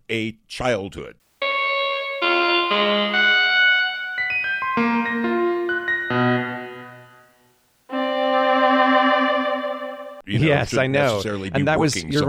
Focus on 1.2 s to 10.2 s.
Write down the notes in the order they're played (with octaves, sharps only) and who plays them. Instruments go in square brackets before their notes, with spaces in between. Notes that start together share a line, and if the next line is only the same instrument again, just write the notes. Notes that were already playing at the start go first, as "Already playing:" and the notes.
[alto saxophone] C#5
F4
G#3
F#5
[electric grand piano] B6
D#7
G6
C6
A#3
A#6
F4
F#6
A#6
B2
[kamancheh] C4 D5